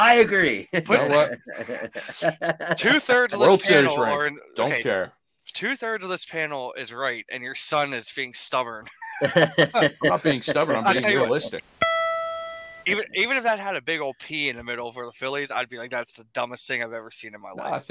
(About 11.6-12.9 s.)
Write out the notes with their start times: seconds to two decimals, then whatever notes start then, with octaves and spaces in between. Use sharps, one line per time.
11.82 E5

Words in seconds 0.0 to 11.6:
I agree. You know Two thirds of this World panel are in, Don't okay, care. Two thirds of this panel is right, and your son is being stubborn. I'm not being stubborn. I'm being realistic.